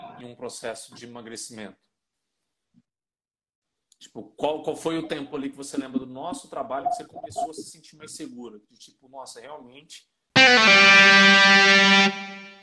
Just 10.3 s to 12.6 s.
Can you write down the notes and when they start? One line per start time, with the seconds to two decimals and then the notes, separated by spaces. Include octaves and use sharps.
10.37 C4
10.47 B3
10.57 A3
10.67 G3